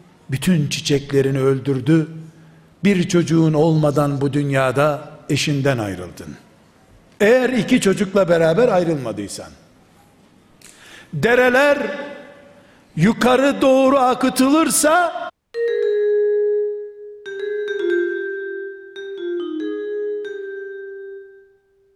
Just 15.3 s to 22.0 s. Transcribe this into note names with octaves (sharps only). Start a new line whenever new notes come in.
A#4
G#4
G#4
G4
G#4
G4
F4
G4
G4
F4
D#4
G#4
G4